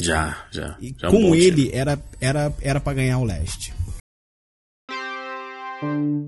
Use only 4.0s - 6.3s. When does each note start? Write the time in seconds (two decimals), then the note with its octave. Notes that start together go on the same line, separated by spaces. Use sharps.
4.89 C4 G4 C5
5.82 D3